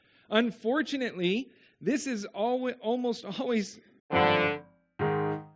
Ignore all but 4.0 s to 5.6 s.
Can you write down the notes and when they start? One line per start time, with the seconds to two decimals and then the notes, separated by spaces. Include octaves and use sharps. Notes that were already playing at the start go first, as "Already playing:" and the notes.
4.12 G#1 G2 D3 F3 C4
4.99 G#2 D#3 G#3